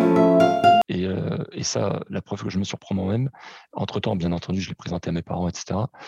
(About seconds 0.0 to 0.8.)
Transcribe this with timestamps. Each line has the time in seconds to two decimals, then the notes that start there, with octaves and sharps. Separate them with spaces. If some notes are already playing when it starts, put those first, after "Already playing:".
Already playing: F3 A3 C#4 E4
0.16 E5
0.40 F5
0.64 F5